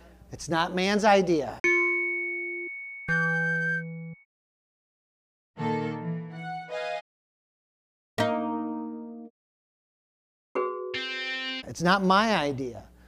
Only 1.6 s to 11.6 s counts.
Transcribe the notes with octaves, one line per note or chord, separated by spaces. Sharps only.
F4 C#7
E3 G6
A#2 D#3 A#3 A4
E3
F#5
B4 D#5 F5 G#5
A#3 D#4
F#4 G#4 B4
C4